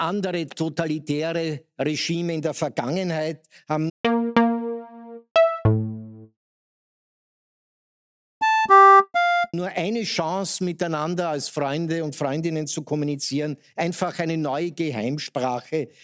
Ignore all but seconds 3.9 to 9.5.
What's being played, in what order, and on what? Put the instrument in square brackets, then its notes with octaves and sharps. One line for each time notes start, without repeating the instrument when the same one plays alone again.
[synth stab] A#3
A#3
E5
A2
[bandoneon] A5
G4
F5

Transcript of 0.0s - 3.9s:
andere totalitäre Regime in der Vergangenheit, haben